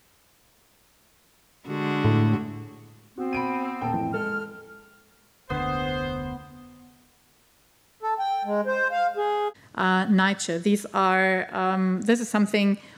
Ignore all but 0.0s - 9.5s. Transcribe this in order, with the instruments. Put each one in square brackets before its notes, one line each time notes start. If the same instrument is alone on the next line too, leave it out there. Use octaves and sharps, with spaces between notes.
[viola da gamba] D3 G#3 F#4
[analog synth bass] A2
[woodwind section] B3 C4 [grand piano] F#4
[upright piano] B5 D7 D#7
[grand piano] D#1 A#3 A5 [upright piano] G5
[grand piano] F2 A2 E3
[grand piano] G#3 [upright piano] A4 [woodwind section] F6
[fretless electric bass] F1 D2 D3 [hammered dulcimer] B3 [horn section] C5
[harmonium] A4
G5
G#3
C5
F5
G#4